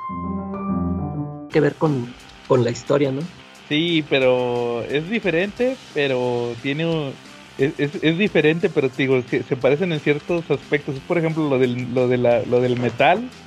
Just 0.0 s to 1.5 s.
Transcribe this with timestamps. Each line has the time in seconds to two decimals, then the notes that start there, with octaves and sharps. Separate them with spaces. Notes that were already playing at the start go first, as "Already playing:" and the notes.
Already playing: C6
0.09 F2
0.24 G3
0.39 G3
0.53 G3 D6
0.68 F2
0.83 G3
0.98 D3
1.14 D3